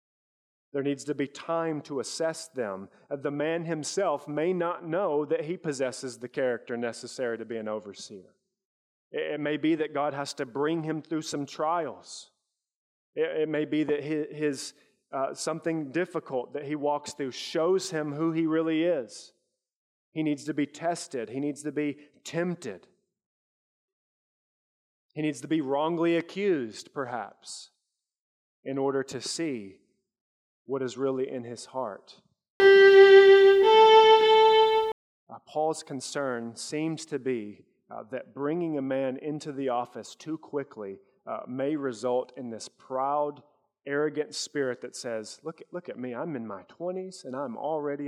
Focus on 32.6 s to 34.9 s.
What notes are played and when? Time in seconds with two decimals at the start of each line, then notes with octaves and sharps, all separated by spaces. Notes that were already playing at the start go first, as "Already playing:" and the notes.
Already playing: G4
33.63 A4
34.23 A4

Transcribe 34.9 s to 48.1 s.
Uh, Paul's concern seems to be uh, that bringing a man into the office too quickly uh, may result in this proud, arrogant spirit that says, look, look at me, I'm in my 20s and I'm already